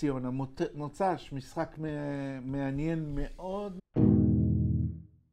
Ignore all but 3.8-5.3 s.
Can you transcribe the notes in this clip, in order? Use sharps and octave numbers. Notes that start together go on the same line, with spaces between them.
E2 G#2 B2 D#3